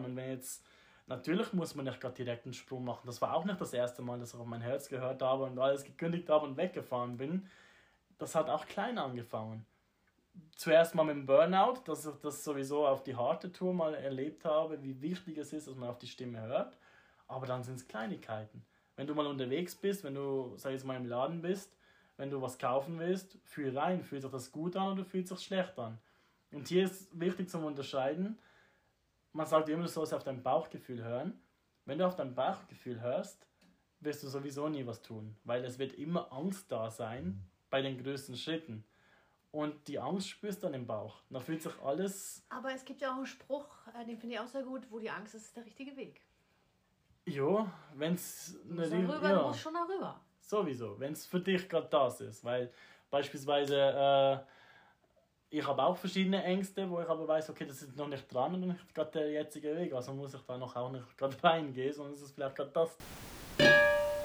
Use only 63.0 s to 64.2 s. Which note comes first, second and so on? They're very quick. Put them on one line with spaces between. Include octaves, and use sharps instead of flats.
D5 A#5 G#5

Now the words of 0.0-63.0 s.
Und wenn jetzt, natürlich muss man nicht gerade direkt einen Sprung machen. Das war auch nicht das erste Mal, dass ich auf mein Herz gehört habe und alles gekündigt habe und weggefahren bin. Das hat auch klein angefangen zuerst mal mit dem Burnout, dass ich das sowieso auf die harte Tour mal erlebt habe, wie wichtig es ist, dass man auf die Stimme hört. Aber dann sind es Kleinigkeiten. Wenn du mal unterwegs bist, wenn du, sag ich mal, im Laden bist, wenn du was kaufen willst, fühl rein, fühlt sich das gut an oder fühlt sich schlecht an. Und hier ist wichtig zum Unterscheiden, man sagt immer, du sollst auf dein Bauchgefühl hören. Wenn du auf dein Bauchgefühl hörst, wirst du sowieso nie was tun, weil es wird immer Angst da sein bei den größten Schritten. Und die Angst spürst du dann im Bauch. Da fühlt sich alles, Aber es gibt ja auch einen Spruch, äh, den finde ich auch sehr gut, wo die Angst ist, ist der richtige Weg. ja, wenn es Du musst darüber, du ja, musst schon darüber. sowieso, wenn es für dich gerade das ist. Weil beispielsweise, äh, ich habe auch verschiedene Ängste, wo ich aber weiß, okay, das ist noch nicht dran und nicht gerade der jetzige Weg. Also muss ich da noch auch nicht gerade reingehen, sondern es ist vielleicht gerade das